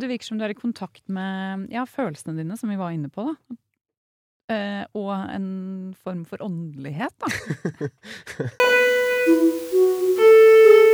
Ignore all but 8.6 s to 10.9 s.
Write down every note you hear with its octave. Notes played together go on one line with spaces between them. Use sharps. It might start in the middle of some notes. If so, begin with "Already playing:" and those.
Already playing: B4
E4
F#4
A4
G#4